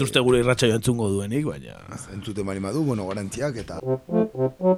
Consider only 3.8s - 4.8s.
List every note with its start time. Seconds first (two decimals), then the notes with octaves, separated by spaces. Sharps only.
3.84 C3
4.10 F3 A3
4.36 C3
4.62 F#3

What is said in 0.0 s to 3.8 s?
uste gure irratxa entzungo duenik, baina... Entzute mari madu, bueno, garantziak eta...